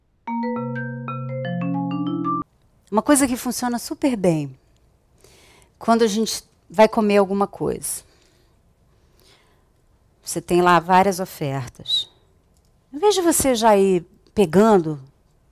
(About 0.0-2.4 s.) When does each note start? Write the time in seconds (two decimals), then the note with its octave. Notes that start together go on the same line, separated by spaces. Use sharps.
0.27 A#3
0.43 B4
0.56 C3
0.76 G6
1.08 C3
1.29 C5
1.45 F3
1.61 C#4
1.74 G#5
1.91 D4
2.07 E4
2.25 D6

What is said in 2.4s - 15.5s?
Uma coisa que funciona super bem quando a gente vai comer alguma coisa. Você tem lá várias ofertas. Em vez de você já ir pegando,